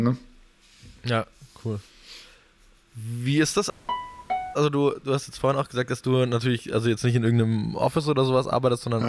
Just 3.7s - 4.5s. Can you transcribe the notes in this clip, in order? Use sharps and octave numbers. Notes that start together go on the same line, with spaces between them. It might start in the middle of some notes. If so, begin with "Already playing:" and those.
B5
F#5